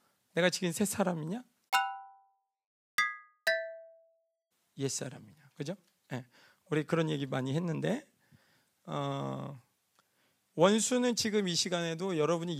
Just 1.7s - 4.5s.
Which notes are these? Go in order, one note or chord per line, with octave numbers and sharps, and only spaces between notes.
G5 A5 B5 E6 F#6 F7
D#6 G#6 B6 C7
E5 G6 A6 B6